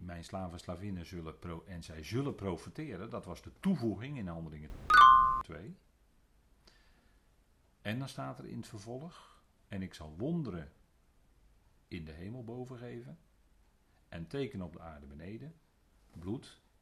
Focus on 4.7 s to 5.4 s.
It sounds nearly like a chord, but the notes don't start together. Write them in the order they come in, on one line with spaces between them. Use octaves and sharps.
D#6 F#6 D6 C6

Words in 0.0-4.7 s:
mijn slaven slavinnen zullen, pro, en zij zullen profiteren. Dat was de toevoeging in Handelingen